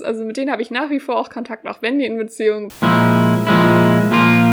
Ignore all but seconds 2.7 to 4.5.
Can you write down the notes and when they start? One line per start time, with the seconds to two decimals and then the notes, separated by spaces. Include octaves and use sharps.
2.82 A#2 F3 G#3 E4
3.47 A#2 F3 G#3 E4
4.11 A#2 F3 A#3 F4